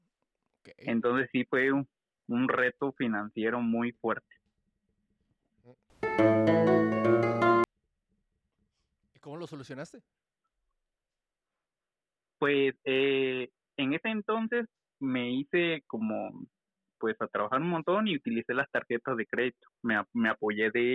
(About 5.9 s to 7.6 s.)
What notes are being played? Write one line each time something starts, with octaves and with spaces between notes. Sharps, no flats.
A4
A2
E3
F#4
C#5
A#2
G#4
F4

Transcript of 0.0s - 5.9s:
Ok. Entonces sí fue un, un reto financiero muy fuerte.